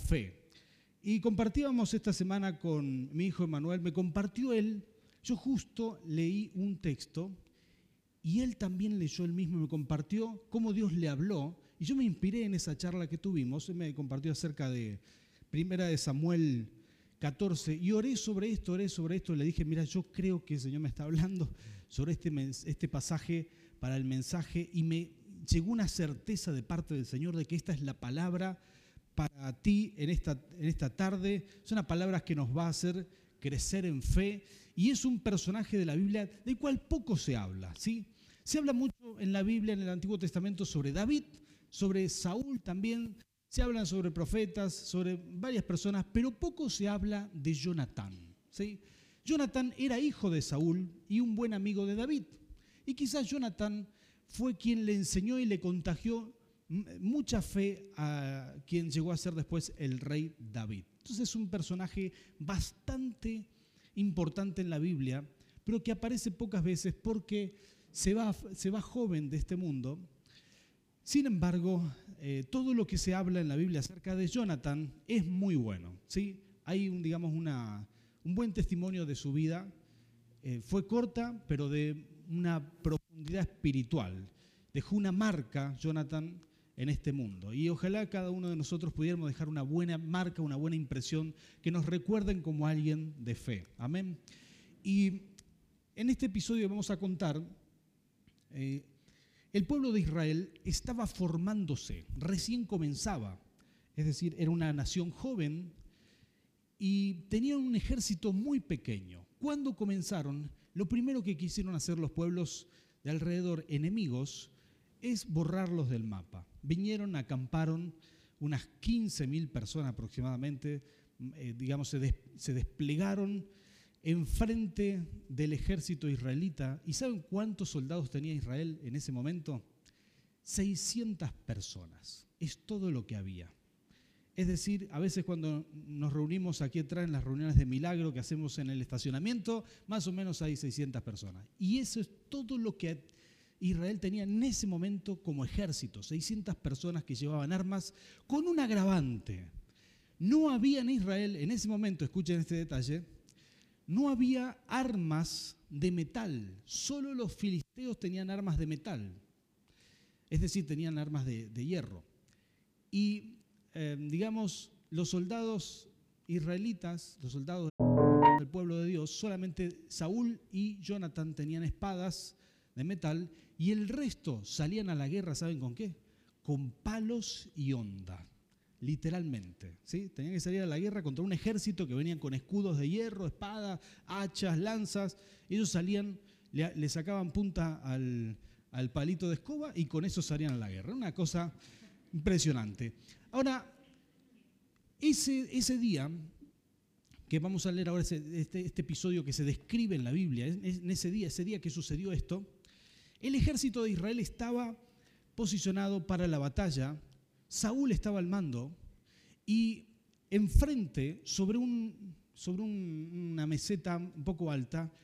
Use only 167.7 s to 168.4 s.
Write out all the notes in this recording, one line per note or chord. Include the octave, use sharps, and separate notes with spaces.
E1
D3
A#5